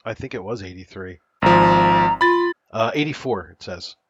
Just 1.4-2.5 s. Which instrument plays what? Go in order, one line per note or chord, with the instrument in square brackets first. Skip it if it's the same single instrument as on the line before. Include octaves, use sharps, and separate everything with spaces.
[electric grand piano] G#1 F3 [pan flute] A#5
[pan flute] F4 [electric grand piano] B5 A6